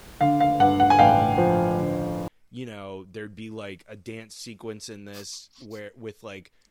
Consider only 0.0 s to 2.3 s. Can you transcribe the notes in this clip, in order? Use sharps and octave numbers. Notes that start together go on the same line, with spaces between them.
D3 F5
F5
G2 F#5
F#5
G#5
A1 F5 G5
F3
D3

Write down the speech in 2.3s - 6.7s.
you know there'd be like a dance sequence in this where with like